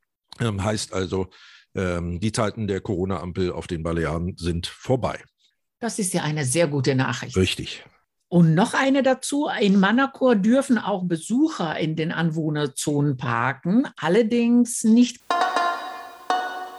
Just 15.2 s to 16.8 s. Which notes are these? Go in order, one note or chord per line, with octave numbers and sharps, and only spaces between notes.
F4
F#4
F4
F#4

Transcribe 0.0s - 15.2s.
Ähm, heißt also, ähm, die Zeiten der Corona-Ampel auf den Balearen sind vorbei. Das ist ja eine sehr gute Nachricht. Richtig. Und noch eine dazu, in Manacor dürfen auch Besucher in den Anwohnerzonen parken, allerdings nicht